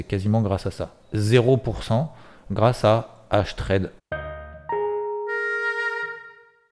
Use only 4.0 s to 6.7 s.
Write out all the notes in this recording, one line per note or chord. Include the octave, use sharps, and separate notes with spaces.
D2 D#5 G6
G#4 A#5
A#4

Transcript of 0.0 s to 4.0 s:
quasiment grâce à ça. 0% grâce à H-Trade.